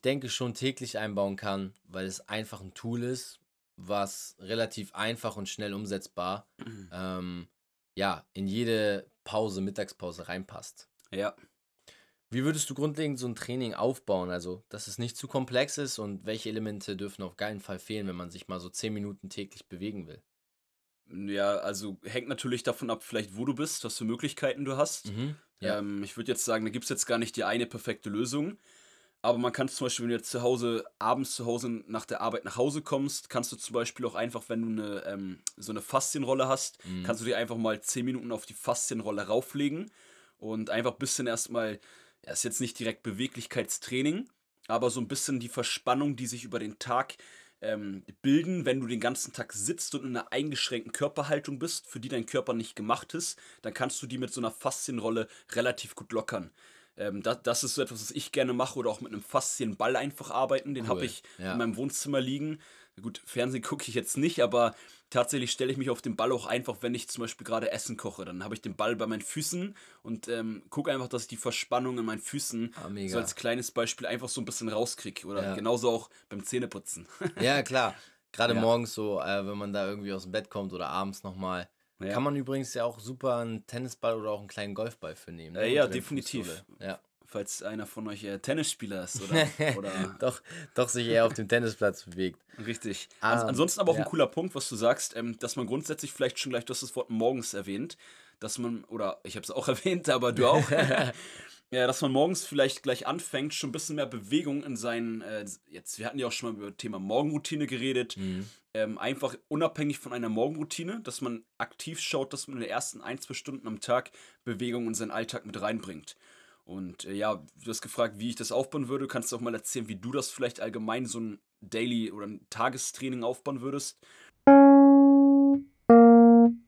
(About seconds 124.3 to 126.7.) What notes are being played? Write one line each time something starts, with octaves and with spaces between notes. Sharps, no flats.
C#4
A#3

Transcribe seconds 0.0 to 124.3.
denke schon täglich einbauen kann, weil es einfach ein Tool ist, was relativ einfach und schnell umsetzbar mhm. ähm, ja, in jede Pause, Mittagspause reinpasst. Ja. Wie würdest du grundlegend so ein Training aufbauen? Also, dass es nicht zu komplex ist und welche Elemente dürfen auf keinen Fall fehlen, wenn man sich mal so 10 Minuten täglich bewegen will? Ja, also hängt natürlich davon ab, vielleicht wo du bist, was für Möglichkeiten du hast. Mhm. Ja. Ähm, ich würde jetzt sagen, da gibt es jetzt gar nicht die eine perfekte Lösung. Aber man kann zum Beispiel, wenn du jetzt zu Hause, abends zu Hause nach der Arbeit nach Hause kommst, kannst du zum Beispiel auch einfach, wenn du eine, ähm, so eine Faszienrolle hast, Mhm. kannst du dir einfach mal 10 Minuten auf die Faszienrolle rauflegen und einfach ein bisschen erstmal, ja, ist jetzt nicht direkt Beweglichkeitstraining, aber so ein bisschen die Verspannung, die sich über den Tag ähm, bilden, wenn du den ganzen Tag sitzt und in einer eingeschränkten Körperhaltung bist, für die dein Körper nicht gemacht ist, dann kannst du die mit so einer Faszienrolle relativ gut lockern. Ähm, das, das ist so etwas, was ich gerne mache oder auch mit einem Faszienball einfach arbeiten. Den Cool, habe ich ja. in meinem Wohnzimmer liegen. Gut, Fernsehen gucke ich jetzt nicht, aber tatsächlich stelle ich mich auf den Ball auch einfach, wenn ich zum Beispiel gerade Essen koche. Dann habe ich den Ball bei meinen Füßen und ähm, gucke einfach, dass ich die Verspannung in meinen Füßen Ah, so als kleines Beispiel einfach so ein bisschen rauskriege. Oder Ja. genauso auch beim Zähneputzen. Ja, klar. Gerade Ja. morgens so, äh, wenn man da irgendwie aus dem Bett kommt oder abends nochmal. Ja. Kann man übrigens ja auch super einen Tennisball oder auch einen kleinen Golfball für nehmen. ne, Äh, ja, definitiv. Ja. Falls einer von euch äh, Tennisspieler ist oder, oder doch, doch sich eher auf dem Tennisplatz bewegt. Richtig. Ah, Ans- ansonsten aber auch ja. ein cooler Punkt, was du sagst, ähm, dass man grundsätzlich vielleicht schon gleich, du hast das Wort morgens erwähnt, dass man, oder ich habe es auch erwähnt, aber du auch, ja, dass man morgens vielleicht gleich anfängt, schon ein bisschen mehr Bewegung in seinen, äh, jetzt, wir hatten ja auch schon mal über das Thema Morgenroutine geredet, Mhm. ähm, einfach unabhängig von einer Morgenroutine, dass man aktiv schaut, dass man in den ersten ein, zwei Stunden am Tag Bewegung in seinen Alltag mit reinbringt. Und äh, ja, du hast gefragt, wie ich das aufbauen würde. Kannst du auch mal erzählen, wie du das vielleicht allgemein so ein Daily- oder ein Tagestraining aufbauen würdest?